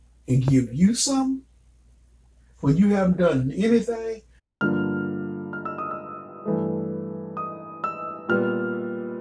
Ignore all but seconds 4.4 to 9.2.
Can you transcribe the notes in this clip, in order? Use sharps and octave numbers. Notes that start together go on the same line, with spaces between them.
G2 D3 F3 A#3 F6
F6
E6
D#6
E6
G2 E3 A3
D#6
E6
A#2 G3 B3 F6